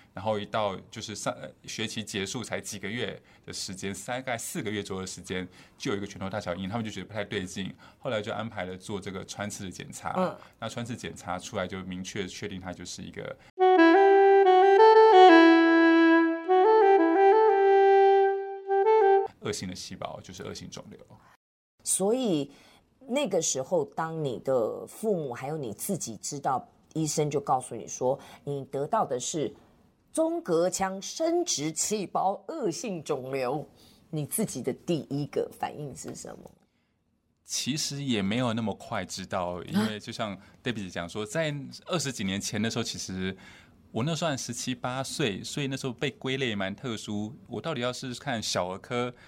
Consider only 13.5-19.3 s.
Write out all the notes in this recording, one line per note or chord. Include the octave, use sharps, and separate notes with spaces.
F#4
E4
G4
F#4
G4
A4
A4
F#4
E4
F#4
A4
G4
E4
G4
A4
G4
G4
A4
G4